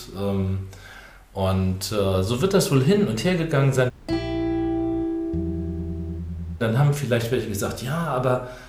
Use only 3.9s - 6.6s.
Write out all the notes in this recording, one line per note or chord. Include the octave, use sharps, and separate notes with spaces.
A#1 E4 G4
E2 F3 F#3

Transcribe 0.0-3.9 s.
Ähm, und äh, so wird das wohl hin und her gegangen sein.